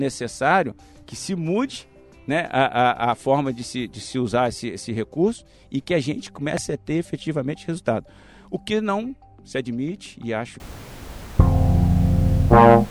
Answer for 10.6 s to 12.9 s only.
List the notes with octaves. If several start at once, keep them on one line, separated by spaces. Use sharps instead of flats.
D1 F2 F3
D#1 A#2 G#3 A#3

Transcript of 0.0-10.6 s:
necessário, que se mude né, a, a, a, forma de se, de se usar esse, esse recurso e que a gente comece a ter efetivamente resultado. O que não se admite, e acho